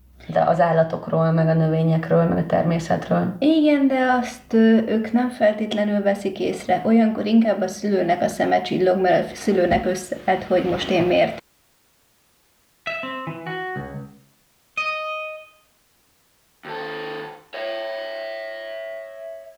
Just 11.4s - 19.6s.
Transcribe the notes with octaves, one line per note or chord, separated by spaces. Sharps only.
E5
C4
E3
F#4
C#2
D#5
D#2 A4
C#5 E5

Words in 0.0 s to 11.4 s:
de az állatokról, meg a növényekről, meg a természetről. Igen, de azt ők nem feltétlenül veszik észre. Olyankor inkább a szülőnek a szeme csillog, mert a szülőnek összehet, hogy most én miért,